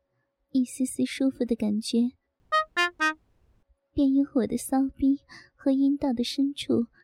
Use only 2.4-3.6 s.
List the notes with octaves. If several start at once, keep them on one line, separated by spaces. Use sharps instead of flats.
D#5
F4
D#4